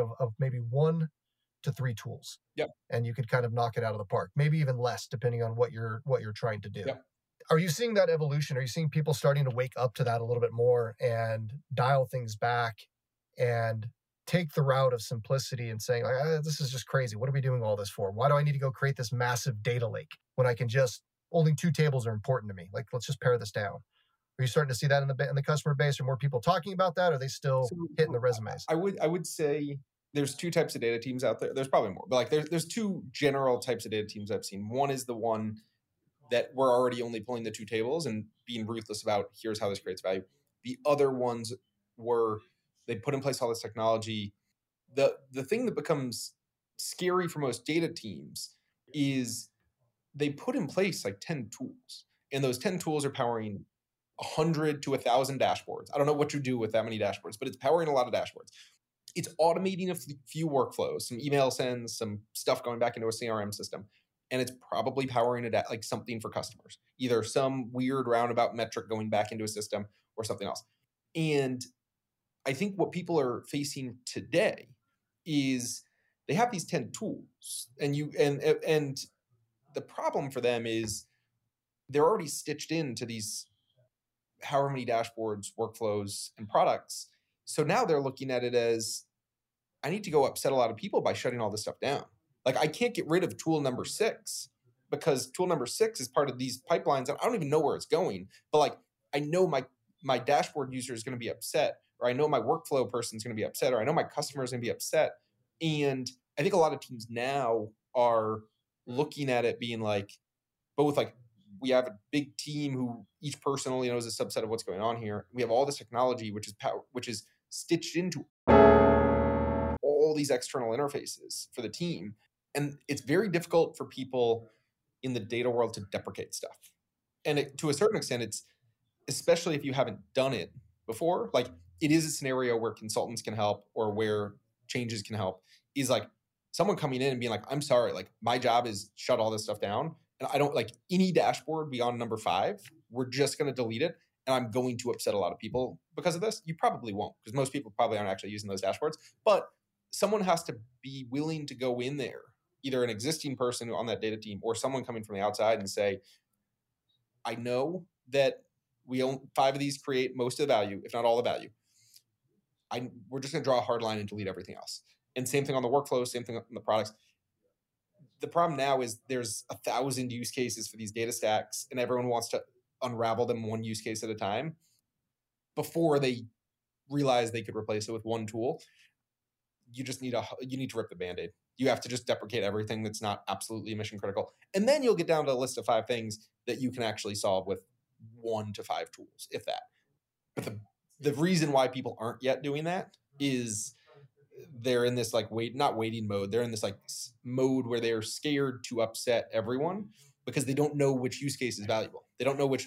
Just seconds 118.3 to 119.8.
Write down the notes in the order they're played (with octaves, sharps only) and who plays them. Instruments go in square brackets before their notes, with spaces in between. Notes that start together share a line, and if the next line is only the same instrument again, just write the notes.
[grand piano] D#1 D2 A3 C#4 G#4 E5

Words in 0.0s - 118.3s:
of, of maybe one to three tools. Yep. And you could kind of knock it out of the park, maybe even less, depending on what you're what you're trying to do. Yep. Are you seeing that evolution? Are you seeing people starting to wake up to that a little bit more and dial things back and take the route of simplicity and saying, like, ah, this is just crazy. What are we doing all this for? Why do I need to go create this massive data lake when I can just only two tables are important to me? Like, let's just pare this down. Are you starting to see that in the in the customer base? Are more people talking about that? Are they still So, hitting the resumes? I would I would say there's two types of data teams out there. There's probably more, but like there's there's two general types of data teams I've seen. One is the one that we're already only pulling the two tables and being ruthless about here's how this creates value. The other ones were they put in place all this technology. The the thing that becomes scary for most data teams is they put in place like 10 tools. And those 10 tools are powering 100 to 1,000 dashboards. I don't know what you do with that many dashboards, but it's powering a lot of dashboards. It's automating a few workflows, some email sends, some stuff going back into a CRM system, and it's probably powering a da- like something for customers, either some weird roundabout metric going back into a system or something else. And I think what people are facing today is they have these 10 tools and you and and the problem for them is they're already stitched into these however many dashboards, workflows, and products. So now they're looking at it as I need to go upset a lot of people by shutting all this stuff down. Like I can't get rid of tool number six because tool number six is part of these pipelines and I don't even know where it's going. But like I know my my dashboard user is going to be upset, or I know my workflow person is going to be upset, or I know my customer is going to be upset. And I think a lot of teams now are looking at it being like both like we have a big team who each person only knows a subset of what's going on here. We have all this technology which is power, which is stitched into